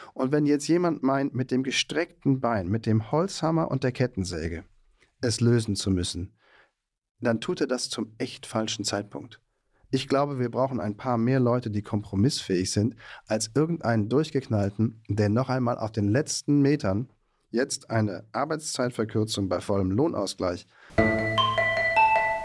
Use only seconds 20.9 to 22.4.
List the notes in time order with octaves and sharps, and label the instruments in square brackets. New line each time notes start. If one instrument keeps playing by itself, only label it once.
[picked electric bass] A2 [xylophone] E5
[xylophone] E5
C6
E5
E5
A5
E5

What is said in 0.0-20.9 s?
Und wenn jetzt jemand meint, mit dem gestreckten Bein, mit dem Holzhammer und der Kettensäge es lösen zu müssen, dann tut er das zum echt falschen Zeitpunkt. Ich glaube, wir brauchen ein paar mehr Leute, die kompromissfähig sind, als irgendeinen durchgeknallten, der noch einmal auf den letzten Metern jetzt eine Arbeitszeitverkürzung bei vollem Lohnausgleich